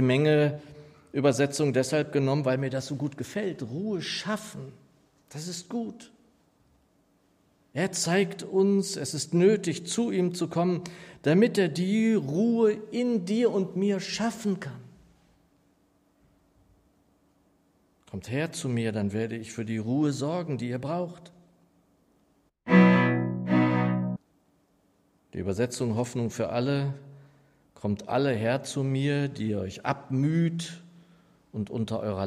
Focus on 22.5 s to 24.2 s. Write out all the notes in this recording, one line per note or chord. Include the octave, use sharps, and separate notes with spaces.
B2 F#3 B3 E4
B2 F#3 B3 D#4